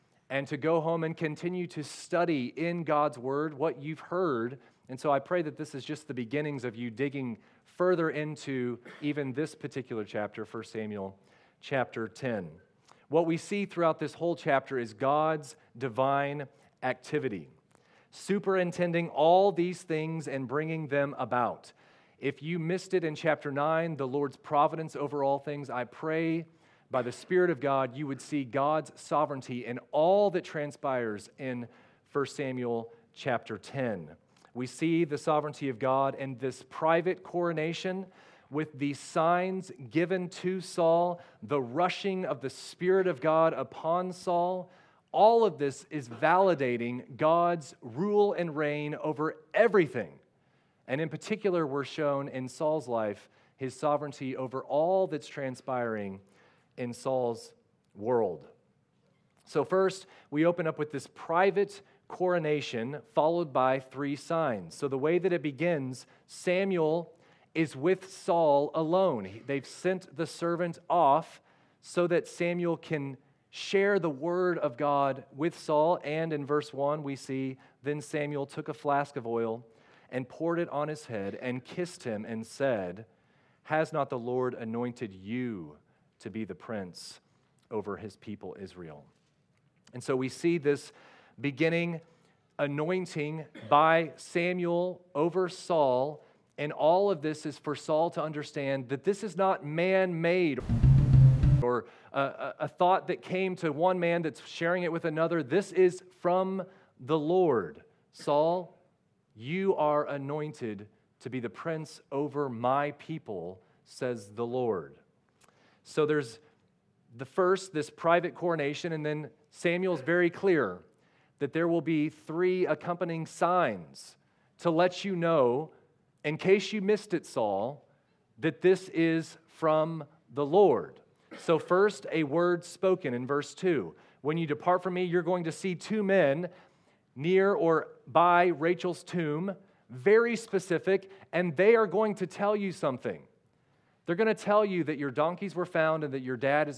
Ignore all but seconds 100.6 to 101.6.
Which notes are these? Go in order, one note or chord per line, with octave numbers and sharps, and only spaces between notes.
A#2
C3
D3
C3
D3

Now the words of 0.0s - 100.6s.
and to go home and continue to study in God's Word what you've heard. And so I pray that this is just the beginnings of you digging further into even this particular chapter, 1 Samuel chapter 10. what we see throughout this whole chapter is God's divine activity, superintending all these things and bringing them about. If you missed it in chapter 9, the Lord's providence over all things, I pray by the Spirit of God you would see God's sovereignty in all that transpires in 1 Samuel chapter 10. We see the sovereignty of God in this private coronation with the signs given to Saul, the rushing of the Spirit of God upon Saul. All of this is validating God's rule and reign over everything. And in particular, we're shown in Saul's life his sovereignty over all that's transpiring in Saul's world. So, first, we open up with this private coronation, followed by three signs. So, the way that it begins, Samuel is with Saul alone. They've sent the servant off so that Samuel can share the word of God with Saul. And in verse 1, we see then Samuel took a flask of oil and poured it on his head and kissed him and said, Has not the Lord anointed you to be the prince over his people Israel? And so we see this beginning anointing by Samuel over Saul. And all of this is for Saul to understand that this is not man made